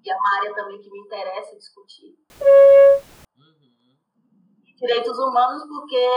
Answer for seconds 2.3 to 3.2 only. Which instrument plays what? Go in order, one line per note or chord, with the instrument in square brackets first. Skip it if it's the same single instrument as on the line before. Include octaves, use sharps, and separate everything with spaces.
[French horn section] C#5